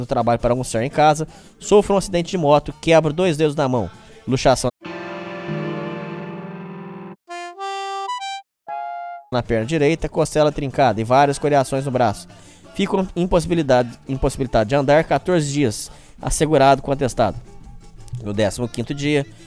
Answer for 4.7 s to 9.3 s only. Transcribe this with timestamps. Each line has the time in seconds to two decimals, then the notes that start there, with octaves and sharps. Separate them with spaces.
4.86 F3 G3 E4 F4 D5
5.48 D#3 G#3
7.30 F4
7.55 G4
8.08 B5
8.20 G5
8.68 F5 G#5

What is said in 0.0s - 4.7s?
do trabalho para almoçar em casa, sofro um acidente de moto, quebro dois dedos na mão, luxação